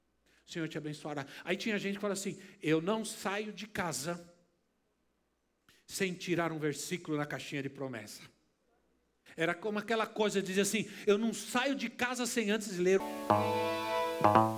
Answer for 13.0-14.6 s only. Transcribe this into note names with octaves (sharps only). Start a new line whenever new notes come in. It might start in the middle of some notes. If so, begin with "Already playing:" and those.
Already playing: A3 D4 F#4 C#5
G#2 A3 E4 B4
G#2
A2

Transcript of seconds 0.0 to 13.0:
O Senhor te abençoará. Aí tinha gente que fala assim: eu não saio de casa sem tirar um versículo na caixinha de promessa. Era como aquela coisa de dizer assim: eu não saio de casa sem antes ler